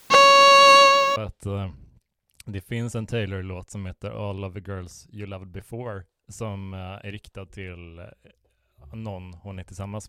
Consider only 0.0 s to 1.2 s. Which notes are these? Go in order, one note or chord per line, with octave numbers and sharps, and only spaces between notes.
C#5